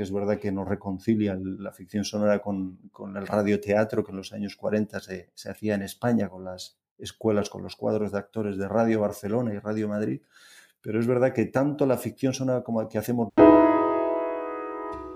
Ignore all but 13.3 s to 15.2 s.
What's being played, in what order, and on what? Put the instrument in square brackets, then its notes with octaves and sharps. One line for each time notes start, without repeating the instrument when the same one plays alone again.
[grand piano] D#4 E4 F#4 G#4 B4 E5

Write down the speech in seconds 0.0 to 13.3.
es verdad que no reconcilia la ficción sonora con, el radioteatro que en los años 40 se, se hacía en España con las escuelas, con los cuadros de actores de Radio Barcelona y Radio Madrid, pero es verdad que tanto la ficción sonora como la que hacemos